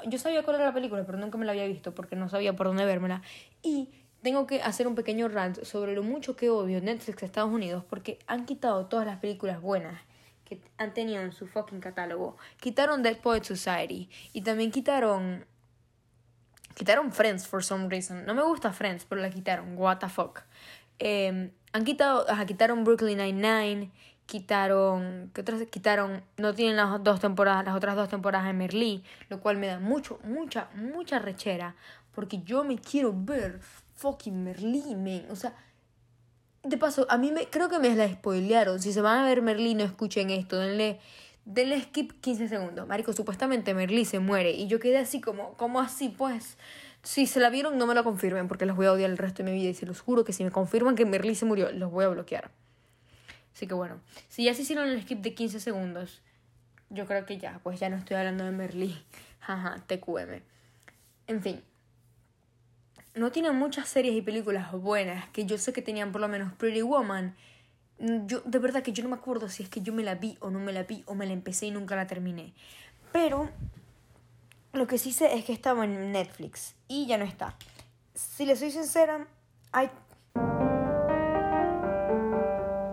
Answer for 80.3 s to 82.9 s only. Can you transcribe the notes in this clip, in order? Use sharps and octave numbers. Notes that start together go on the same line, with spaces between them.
A1 G2 D3 A#3
C4
D4
D#4
G4
D#4
F4
G3
A3
G3
G3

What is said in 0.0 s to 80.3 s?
Yo sabía cuál era la película, pero nunca me la había visto porque no sabía por dónde vérmela. Y tengo que hacer un pequeño rant sobre lo mucho que odio Netflix de Estados Unidos porque han quitado todas las películas buenas que han tenido en su fucking catálogo. Quitaron Dead Poet Society y también quitaron quitaron Friends for some reason. No me gusta Friends, pero la quitaron. What the fuck. Em, han quitado, quitaron Brooklyn Nine-Nine, quitaron, ¿qué otras? Quitaron, no tienen las dos temporadas, las otras dos temporadas de Merlí, lo cual me da mucho, mucha, mucha rechera, porque yo me quiero ver fucking Merlí, men. O sea, de paso, a mí me, creo que me la spoilearon. Si se van a ver Merlí, no escuchen esto. Denle, denle skip 15 segundos. Marico, supuestamente Merlí se muere. Y yo quedé así como, como así, pues. Si se la vieron, no me lo confirmen porque los voy a odiar el resto de mi vida. Y se los juro que si me confirman que Merlí se murió, los voy a bloquear. Así que bueno, si ya se hicieron el skip de 15 segundos, yo creo que ya, pues ya no estoy hablando de Merlí. Jaja, TQM. En fin, no tiene muchas series y películas buenas, que yo sé que tenían por lo menos Pretty Woman. Yo, de verdad que yo no me acuerdo si es que yo me la vi o no me la vi o me la empecé y nunca la terminé. Pero lo que sí sé es que estaba en Netflix y ya no está. Si le soy sincera, hay